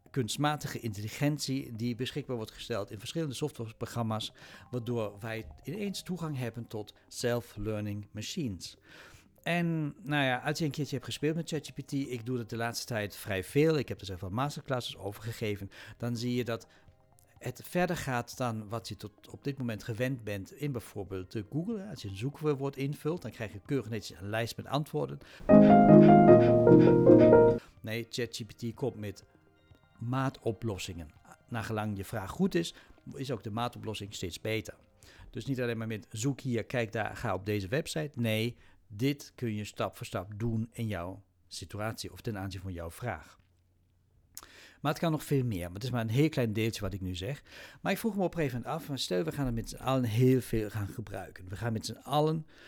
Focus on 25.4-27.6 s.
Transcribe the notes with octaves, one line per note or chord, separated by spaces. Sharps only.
D#3 G#3 C4 D#5
F5
D#3 G#3 F4 D#5
F5
A#2 A#3 F4 D#5
D#5
C3 F3 A#3 D#4 A#4
A#4
A#2 A#3 D#4 C5
D#5
A#4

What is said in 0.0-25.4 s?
kunstmatige intelligentie die beschikbaar wordt gesteld in verschillende softwareprogramma's, waardoor wij ineens toegang hebben tot self-learning machines. En nou ja, als je een keertje hebt gespeeld met ChatGPT, ik doe dat de laatste tijd vrij veel, ik heb er zelf wel masterclasses over gegeven, dan zie je dat het verder gaat dan wat je tot op dit moment gewend bent in bijvoorbeeld Google. Als je een zoekwoord invult, dan krijg je keurig netjes een lijst met antwoorden.